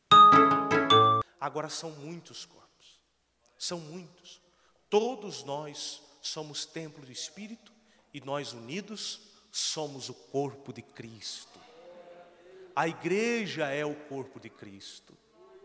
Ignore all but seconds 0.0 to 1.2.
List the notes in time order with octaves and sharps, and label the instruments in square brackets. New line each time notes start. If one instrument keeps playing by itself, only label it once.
[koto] G#3 [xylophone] D#6
[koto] C#4 E4 A4
G#3
C#4 E4 A4
[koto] A2 [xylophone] D6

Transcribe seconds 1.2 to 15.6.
agora são muitos corpos. São muitos. Todos nós somos templo do Espírito e nós unidos somos o corpo de Cristo. A igreja é o corpo de Cristo.